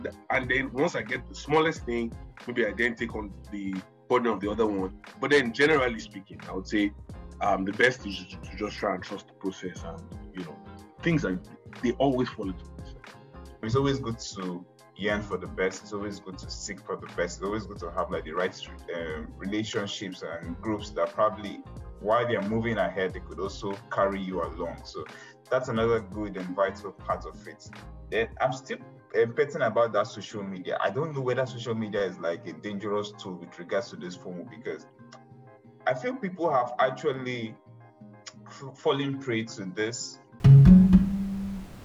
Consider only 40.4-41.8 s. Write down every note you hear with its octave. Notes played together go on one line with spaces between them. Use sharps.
C#3
F#3 G#3
G3